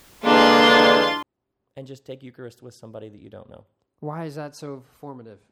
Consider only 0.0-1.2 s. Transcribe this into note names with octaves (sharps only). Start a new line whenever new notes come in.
D3 E3 G#3 A#3 D4 F4 C6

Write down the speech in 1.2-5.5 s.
and just take Eucharist with somebody that you don't know. Why is that so formative?